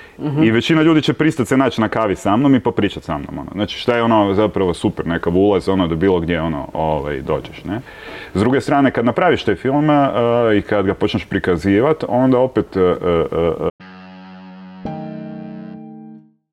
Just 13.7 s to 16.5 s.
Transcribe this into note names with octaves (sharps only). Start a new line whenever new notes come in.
F#2
D#3 A3 G5